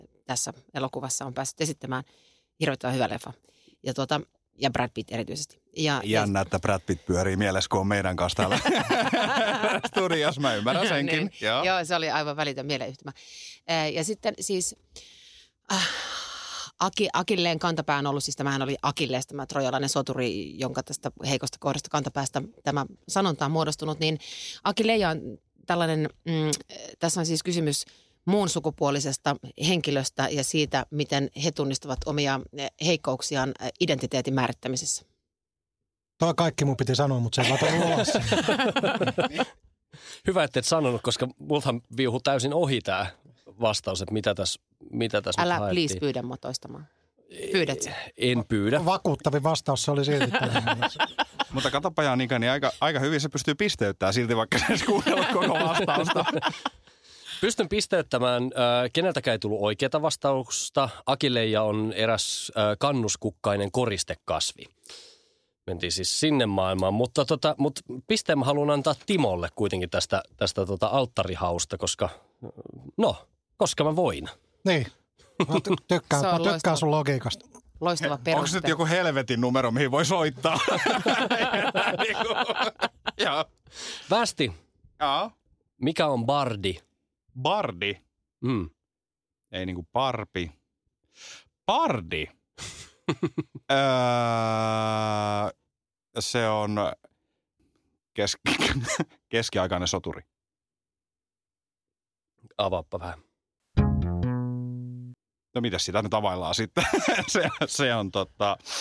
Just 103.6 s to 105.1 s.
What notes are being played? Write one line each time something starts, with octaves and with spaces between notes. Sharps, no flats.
B1 E2 C#3 G#3
F2
B2